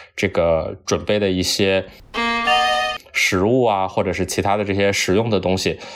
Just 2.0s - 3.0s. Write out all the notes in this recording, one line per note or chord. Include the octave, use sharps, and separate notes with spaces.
A#3
D#5 F#5 A6 F7